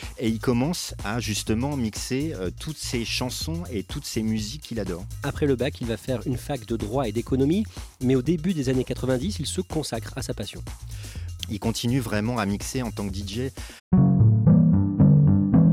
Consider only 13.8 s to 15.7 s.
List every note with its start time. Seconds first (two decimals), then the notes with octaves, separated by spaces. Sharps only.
13.93 C#3 F#3
14.20 A2
14.47 E3 G3 A#3
14.73 G2
15.00 D3 G3 C4
15.27 G2
15.54 E3 G#3 C4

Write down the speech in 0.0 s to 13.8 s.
Et il commence à justement mixer euh, toutes ses chansons et toutes ses musiques qu'il adore. Après le bac, il va faire une fac de droit et d'économie mais au début des années 90, il se consacre à sa passion. Il continue vraiment à mixer en tant que DJ.